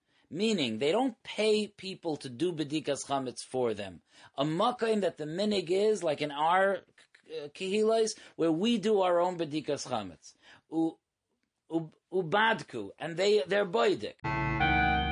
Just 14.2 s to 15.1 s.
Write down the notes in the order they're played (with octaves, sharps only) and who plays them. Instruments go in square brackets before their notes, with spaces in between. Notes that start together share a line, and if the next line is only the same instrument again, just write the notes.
[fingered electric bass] A#1 C#3 [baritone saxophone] A2
[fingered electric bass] C#2 E3 A3 [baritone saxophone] D#3 [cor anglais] F#5 [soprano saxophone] G5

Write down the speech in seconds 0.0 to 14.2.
meaning they don't pay people to do bedikas chametz for them. A makkah that the minig is, like in our kehilas where we do our own bedikas chametz. Ubadku, and they, they're boidik.